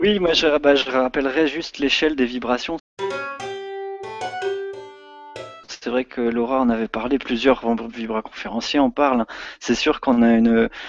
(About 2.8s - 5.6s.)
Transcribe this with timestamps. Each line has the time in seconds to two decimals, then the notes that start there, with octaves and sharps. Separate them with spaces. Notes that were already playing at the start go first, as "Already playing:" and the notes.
2.99 G3
3.10 C#4
3.40 G4
4.03 A3
4.21 F#5
4.42 G4
4.73 D4
5.36 E5